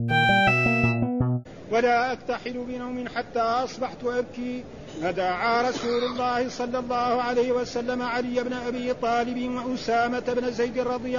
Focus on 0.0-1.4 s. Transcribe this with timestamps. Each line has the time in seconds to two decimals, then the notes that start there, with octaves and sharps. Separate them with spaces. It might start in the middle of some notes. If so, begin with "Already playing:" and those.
Already playing: A#2
0.10 D#3 G5
0.29 G3
0.47 B2 E5
0.66 A#3
0.83 A#2
1.02 B3
1.20 B2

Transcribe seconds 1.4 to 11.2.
ولا أكتحل بنوم حتى أصبحت أبكي. فدعا رسول الله صلى الله عليه وسلم علي بن أبي طالب وأسامة بن زيد رضي